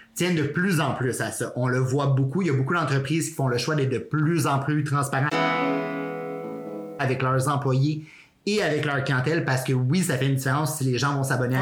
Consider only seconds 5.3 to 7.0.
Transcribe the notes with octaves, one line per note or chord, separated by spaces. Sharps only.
C#3 E3 G#3 B3
C#3
C#3
A2
G#2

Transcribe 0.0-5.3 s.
tiennent de plus en plus à ça. On le voit beaucoup. Il y a beaucoup d'entreprises qui font le choix d'être de plus en plus transparents